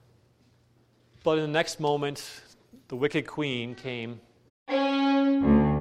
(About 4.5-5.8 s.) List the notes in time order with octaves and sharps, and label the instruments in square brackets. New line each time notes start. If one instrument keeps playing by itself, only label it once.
[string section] C#4
D2